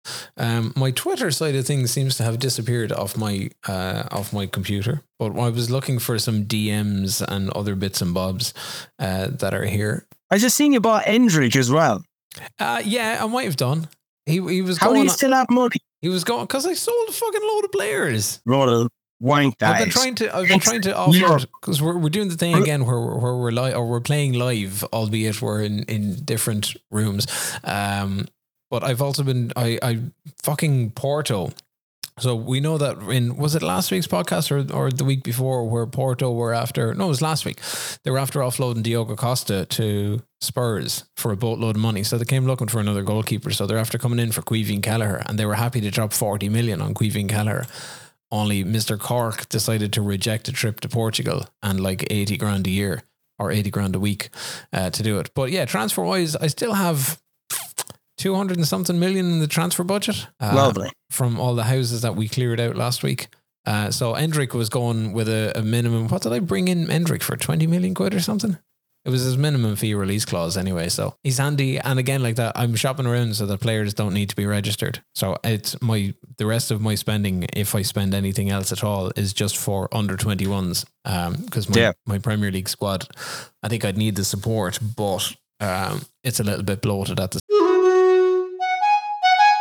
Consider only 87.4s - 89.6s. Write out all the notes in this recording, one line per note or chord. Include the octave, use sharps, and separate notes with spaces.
G#4
E4
F#4
F#4
F#5
G#5
F#5
G#5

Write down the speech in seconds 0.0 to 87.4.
Um, my Twitter side of things seems to have disappeared off my uh, off my computer, but I was looking for some DMs and other bits and bobs uh, that are here. I just seen you bought Endrick as well. Uh, yeah, I might have done. He he was How do you still have money? he was going because I sold a fucking load of players. Roll wank that. I've been trying to. I've been trying to offer because we're we're doing the thing again where we're, where we're live or we're playing live, albeit we're in in different rooms. Um, but I've also been I I fucking Porto. So we know that in was it last week's podcast or, or the week before where Porto were after no it was last week they were after offloading Diogo Costa to Spurs for a boatload of money so they came looking for another goalkeeper so they're after coming in for Caoimhín Kelleher and they were happy to drop 40 million on Caoimhín Kelleher only Mr. Cork decided to reject a trip to Portugal and like 80 grand a year or 80 grand a week uh, to do it. But yeah, transfer wise, I still have 200 and something million in the transfer budget uh, Lovely. from all the houses that we cleared out last week. Uh, so Endrick was going with a, a minimum. What did I bring in Endrick for? 20 million quid or something? It was his minimum fee release clause anyway. So he's handy. And again, like that, I'm shopping around so the players don't need to be registered. So it's my, the rest of my spending, if I spend anything else at all, is just for under 21s. Um, because my, Yeah. my Premier League squad, I think I'd need the support, but um, it's a little bit bloated at the